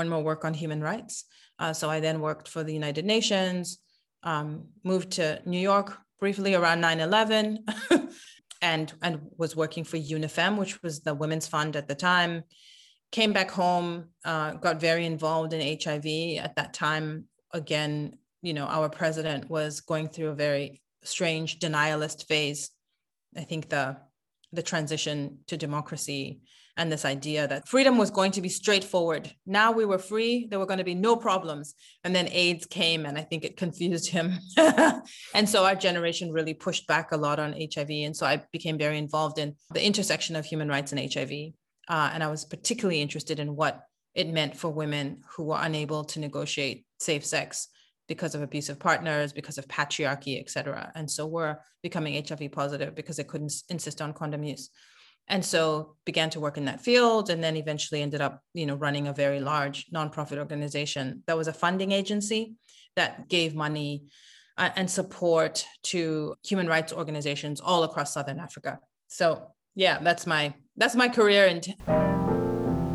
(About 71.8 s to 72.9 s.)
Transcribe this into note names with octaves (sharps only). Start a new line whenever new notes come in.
F2 C3 D#3 G3 D#5
D5
A#2 F3 A3 C4
E2 C3 F3